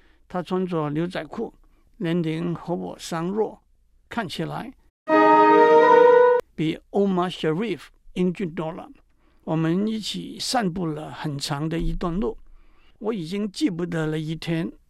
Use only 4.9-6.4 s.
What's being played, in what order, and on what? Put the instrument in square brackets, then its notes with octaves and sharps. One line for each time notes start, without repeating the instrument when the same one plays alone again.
[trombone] D#4 [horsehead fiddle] G#4 D#5
[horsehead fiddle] A#4
[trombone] B4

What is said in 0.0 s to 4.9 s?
他穿着牛仔裤，年龄和我相若，看起来